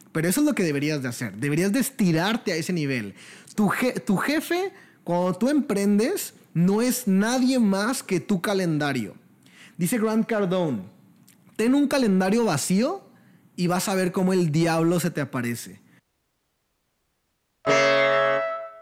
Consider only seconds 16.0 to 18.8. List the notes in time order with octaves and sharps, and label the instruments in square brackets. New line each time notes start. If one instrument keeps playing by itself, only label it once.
[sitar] C#3 A#3 [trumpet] E5